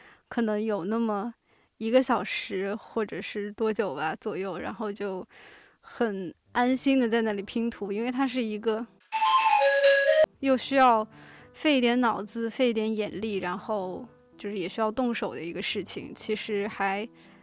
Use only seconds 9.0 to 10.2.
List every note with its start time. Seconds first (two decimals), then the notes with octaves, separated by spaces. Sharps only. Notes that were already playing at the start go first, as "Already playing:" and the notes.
9.13 A5
9.24 C6
9.37 A5
9.48 G#5
9.60 C#5
9.83 C#5
10.07 D#5